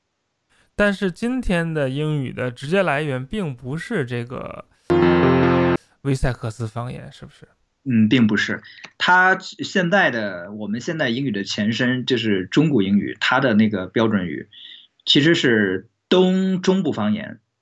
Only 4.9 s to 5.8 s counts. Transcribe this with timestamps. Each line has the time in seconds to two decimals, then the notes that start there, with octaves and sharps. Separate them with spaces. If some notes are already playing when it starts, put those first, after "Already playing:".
Already playing: F2 D#3 F4
5.02 F2
5.23 C3
5.43 F3